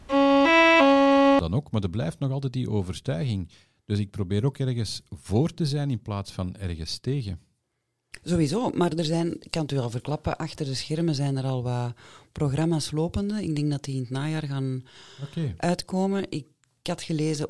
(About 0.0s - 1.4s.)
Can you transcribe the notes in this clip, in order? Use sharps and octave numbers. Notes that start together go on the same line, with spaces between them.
C#4
E4
C#4